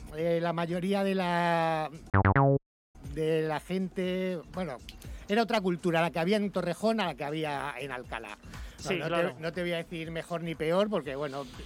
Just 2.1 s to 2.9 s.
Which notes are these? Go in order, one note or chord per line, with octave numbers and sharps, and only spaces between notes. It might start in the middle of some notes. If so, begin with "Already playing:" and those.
G2
G2
C#3